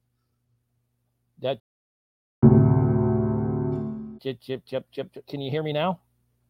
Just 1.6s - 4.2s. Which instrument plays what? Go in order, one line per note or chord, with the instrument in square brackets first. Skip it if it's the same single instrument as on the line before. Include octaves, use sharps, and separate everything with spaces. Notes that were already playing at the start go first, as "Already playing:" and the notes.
[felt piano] D2 A2 C3